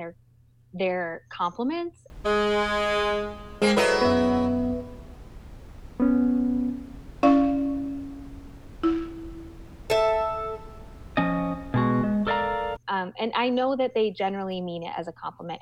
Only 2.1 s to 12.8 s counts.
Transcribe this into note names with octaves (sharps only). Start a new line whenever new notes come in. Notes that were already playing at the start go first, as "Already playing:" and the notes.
G#3
G#3 A#3 C4 G#4
F#3 E4 A4 B4 C#5 D#5 A#5
F#2 B3 B4 E5
B3 C#4
C#4 E4 D5 F5
E4
A4 E5
F3 C#4 D#5
B2 G#3 F#4
G#3
A4 A#4 D5 D#5 F5 A#5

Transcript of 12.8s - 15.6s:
Um, and I know that they generally mean it as a compliment.